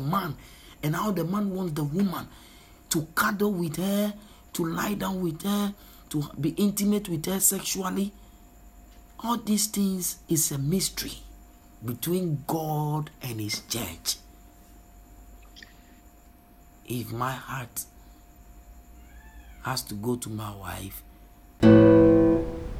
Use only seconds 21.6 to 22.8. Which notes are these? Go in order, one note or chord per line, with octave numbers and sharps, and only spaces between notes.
A2 F3 B3 E4 G4